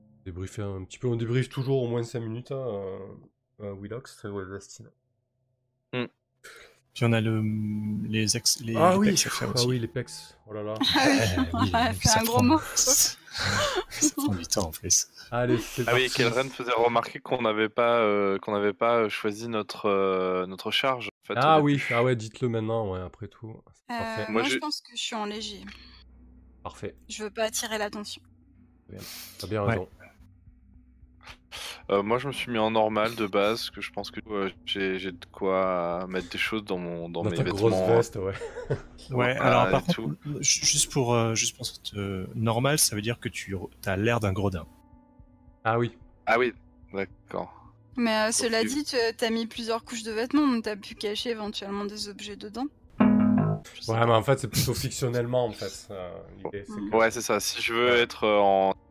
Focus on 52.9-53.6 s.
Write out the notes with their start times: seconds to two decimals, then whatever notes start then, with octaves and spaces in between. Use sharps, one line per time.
53.00 A#1 G#3 B3
53.19 G#2
53.37 G#1